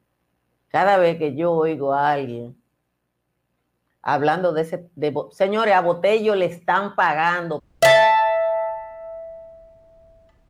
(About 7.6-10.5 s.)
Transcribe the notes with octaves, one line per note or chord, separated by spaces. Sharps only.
E5 A5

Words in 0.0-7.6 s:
Cada vez que yo oigo a alguien hablando de ese, señores, a Botello le están pagando